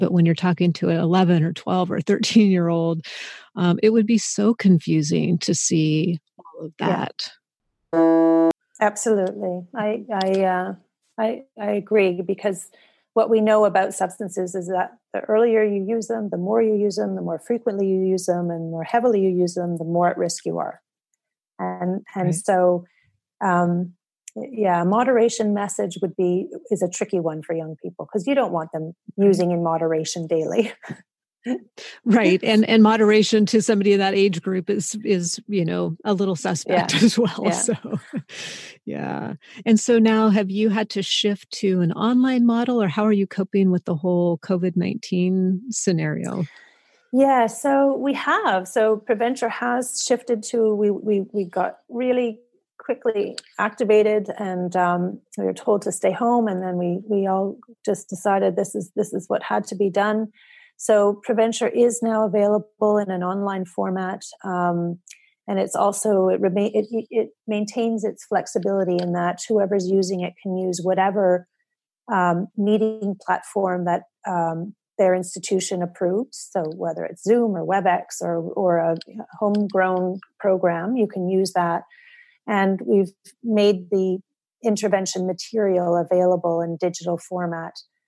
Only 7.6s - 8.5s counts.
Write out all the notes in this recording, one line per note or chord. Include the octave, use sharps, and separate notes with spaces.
E3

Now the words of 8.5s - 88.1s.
Yeah, absolutely. I, I, uh, I, I agree because what we know about substances is that the earlier you use them, the more you use them, the more frequently you use them, and the more heavily you use them, the more at risk you are. And and right. so, um, yeah, moderation message would be is a tricky one for young people because you don't want them using in moderation daily. right and and moderation to somebody in that age group is is you know a little suspect yeah. as well yeah. so yeah and so now have you had to shift to an online model or how are you coping with the whole covid-19 scenario yeah so we have so preventure has shifted to we we, we got really quickly activated and um, we were told to stay home and then we we all just decided this is this is what had to be done so Preventure is now available in an online format. Um, and it's also it remain it, it, maintains its flexibility in that whoever's using it can use whatever um, meeting platform that um, their institution approves. So whether it's Zoom or WebEx or or a homegrown program, you can use that. And we've made the intervention material available in digital format